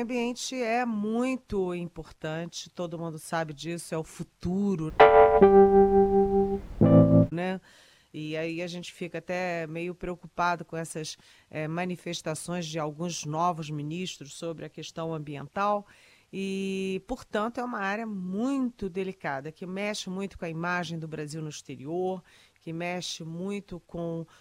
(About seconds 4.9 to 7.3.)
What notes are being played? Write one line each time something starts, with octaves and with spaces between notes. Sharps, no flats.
A4 D5 F5 G5 B5
G3 G4 G5
A2 E3 C4 D5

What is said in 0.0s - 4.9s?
ambiente é muito importante, todo mundo sabe disso, é o futuro,